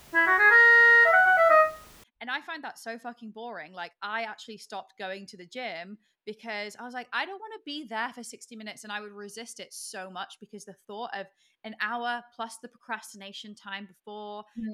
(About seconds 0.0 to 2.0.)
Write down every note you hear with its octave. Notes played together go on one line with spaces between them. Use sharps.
E4
F#4
G#4
A#4
E5
F#5
F#5
E5
D#5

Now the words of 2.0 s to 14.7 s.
And I find that so fucking boring. Like, I actually stopped going to the gym because I was like, I don't want to be there for 60 minutes. And I would resist it so much because the thought of an hour plus the procrastination time before, mm-hmm.